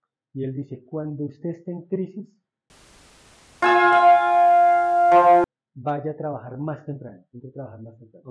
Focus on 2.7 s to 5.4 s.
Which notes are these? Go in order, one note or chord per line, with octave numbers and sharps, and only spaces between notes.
F4 G#5 E6
F5
F3